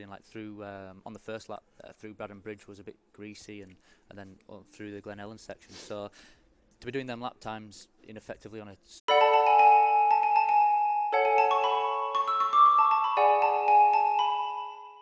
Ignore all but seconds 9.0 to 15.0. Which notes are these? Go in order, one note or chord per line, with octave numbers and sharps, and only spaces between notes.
A4 D5 F#5 B5
A5
A5
G#5
G#5
A5
G#5
A5
G#5
A4 C#5 F#5 A5
G#5
A5
C#6
B5
C#6
E6
C#6
D6
C#6
A5
A5
B5
G#4 D5 F#5 G#5
A5
G#5
A5
B5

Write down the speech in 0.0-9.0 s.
And like through um, on the first lap uh, through Braddon Bridge was a bit greasy, and and then uh, through the Glen Helen section. So to be doing them lap times ineffectively on a